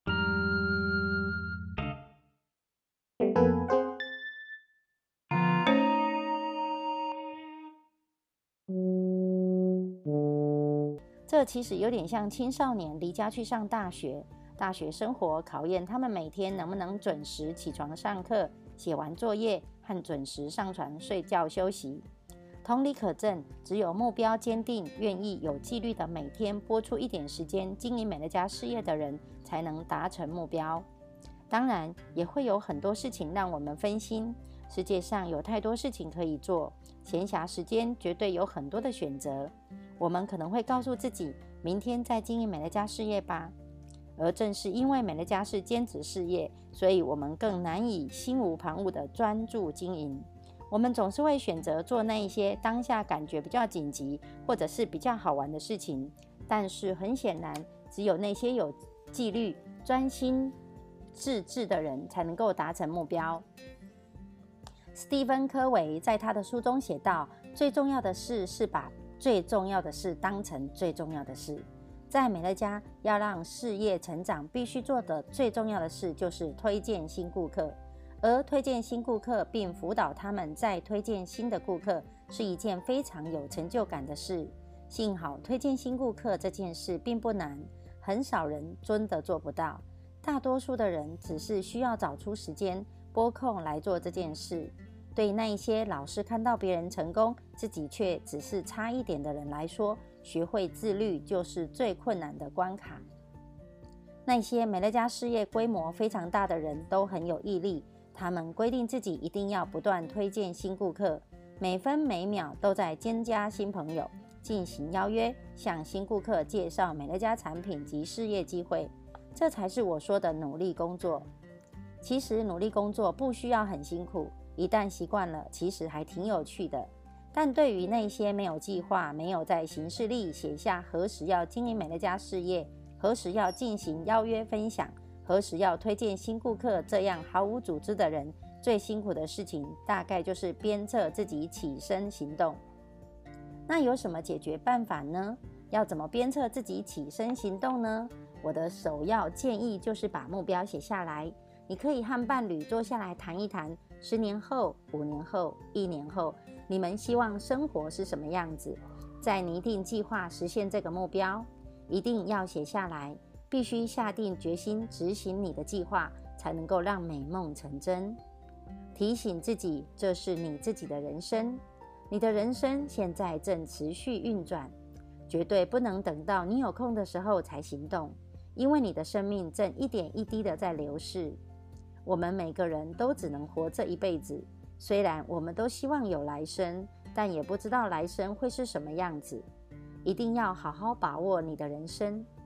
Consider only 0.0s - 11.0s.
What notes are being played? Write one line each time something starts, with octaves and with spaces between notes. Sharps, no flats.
F2 G#2 G3 A#5 F6
C#2 D3 A4 D#5 F5
G3 A3 B3
F2 A#3 B3 A4 B4 G#5
C4 G#4 C5 F#5
A6
D3 F3 B3 F4 A#5
A3 C#4 D#4 C5 C#5
F#3
D3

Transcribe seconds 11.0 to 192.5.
这其实有点像青少年离家去上大学。大学生活考验他们每天能不能准时起床上课、写完作业和准时上床睡觉休息。同理可证，只有目标坚定、愿意有纪律的每天播出一点时间经营美乐家事业的人，才能达成目标。当然，也会有很多事情让我们分心。世界上有太多事情可以做，闲暇时间绝对有很多的选择。我们可能会告诉自己，明天再经营美乐家事业吧。而正是因为美乐家是兼职事业，所以我们更难以心无旁骛地专注经营。我们总是会选择做那一些当下感觉比较紧急，或者是比较好玩的事情。但是很显然，只有那些有纪律、专心自制的人，才能够达成目标。斯蒂芬·科维在他的书中写道：“最重要的事是把最重要的事当成最重要的事。”在美乐家，要让事业成长，必须做的最重要的事就是推荐新顾客。而推荐新顾客并辅导他们再推荐新的顾客，是一件非常有成就感的事。幸好，推荐新顾客这件事并不难，很少人真的做不到。大多数的人只是需要找出时间拨空来做这件事。对那一些老是看到别人成功，自己却只是差一点的人来说，学会自律就是最困难的关卡。那些美乐家事业规模非常大的人都很有毅力，他们规定自己一定要不断推荐新顾客，每分每秒都在增加新朋友，进行邀约，向新顾客介绍美乐家产品及事业机会。这才是我说的努力工作。其实努力工作不需要很辛苦，一旦习惯了，其实还挺有趣的。但对于那些没有计划、没有在行事历写下何时要经营美乐家事业、何时要进行邀约分享、何时要推荐新顾客这样毫无组织的人，最辛苦的事情大概就是鞭策自己起身行动。那有什么解决办法呢？要怎么鞭策自己起身行动呢？我的首要建议就是把目标写下来。你可以和伴侣坐下来谈一谈，十年后、五年后、一年后，你们希望生活是什么样子？再拟定计划实现这个目标，一定要写下来，必须下定决心执行你的计划，才能够让美梦成真。提醒自己，这是你自己的人生，你的人生现在正持续运转，绝对不能等到你有空的时候才行动，因为你的生命正一点一滴的在流逝。我们每个人都只能活这一辈子，虽然我们都希望有来生，但也不知道来生会是什么样子。一定要好好把握你的人生，